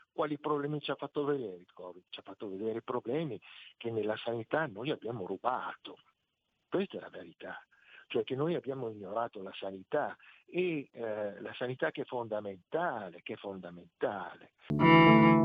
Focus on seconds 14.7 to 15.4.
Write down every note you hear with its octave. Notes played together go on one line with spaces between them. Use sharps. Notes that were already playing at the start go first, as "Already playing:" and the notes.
Already playing: D2 D3 A3
D2 E3
D3 A3